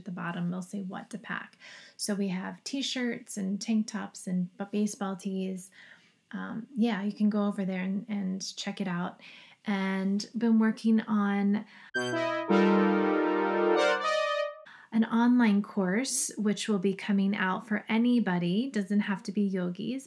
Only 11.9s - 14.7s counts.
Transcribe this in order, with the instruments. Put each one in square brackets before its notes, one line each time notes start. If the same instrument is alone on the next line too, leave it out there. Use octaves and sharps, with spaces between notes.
[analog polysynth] B2 G6
E4 D#5
G3 D#4 F4 A4 A#4
A#4 C5 D5 F#5
D5 D#5